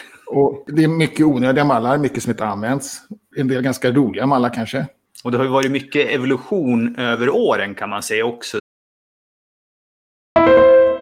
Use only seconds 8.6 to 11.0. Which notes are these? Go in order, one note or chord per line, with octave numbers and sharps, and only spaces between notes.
E4
C5
C5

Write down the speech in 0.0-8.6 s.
Och det är mycket onödiga mallar, mycket som inte används. En del ganska roliga mallar kanske. Och det har ju varit mycket evolution över åren kan man säga också.